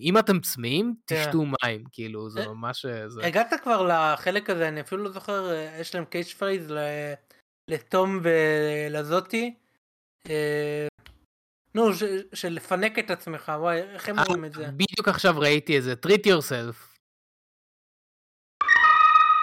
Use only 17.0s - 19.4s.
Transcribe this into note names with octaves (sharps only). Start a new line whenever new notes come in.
D6
A#6
B5
D#6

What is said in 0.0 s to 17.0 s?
אם אתם צמאים, כן. תשתו מים, כאילו, זה אה, ממש... זה... הגעת כבר לחלק הזה, אני אפילו לא זוכר, יש להם catch phrase לתום ולזאתי. נו, של לפנק את עצמך, וואי, איך הם אומרים את זה? בדיוק עכשיו ראיתי איזה treat yourself.